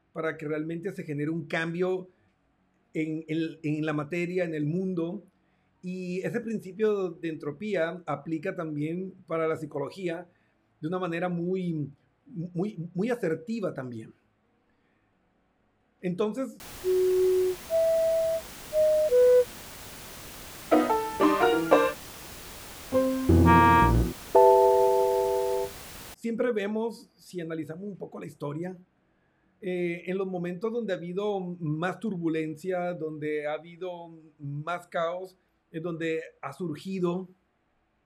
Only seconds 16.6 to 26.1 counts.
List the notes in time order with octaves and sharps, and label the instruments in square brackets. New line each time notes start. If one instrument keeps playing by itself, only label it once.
[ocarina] F#4
E5
D#5
B4
[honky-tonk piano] B3 C#4 D#4 F4 E5
A4
G3 D4 D#4 C6
F4 F#4 A#4 A#5 F6
E3
D4 A#4 C5 D5
[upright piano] C4 C5
[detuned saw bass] F2 [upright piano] B2 E3
[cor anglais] A#3
[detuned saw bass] A#1
[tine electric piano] G4 B4 E5 A5